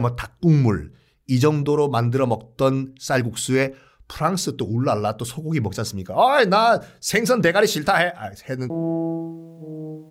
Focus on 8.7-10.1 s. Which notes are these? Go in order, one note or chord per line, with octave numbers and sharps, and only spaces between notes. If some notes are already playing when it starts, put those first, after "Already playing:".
Already playing: E3
D#3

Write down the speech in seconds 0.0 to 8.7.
뭐 닭국물 이 정도로 만들어 먹던 쌀국수에 프랑스 또 울랄라 또 소고기 먹지 않습니까? 아이 나 생선 대가리 싫다 해. 아, 해는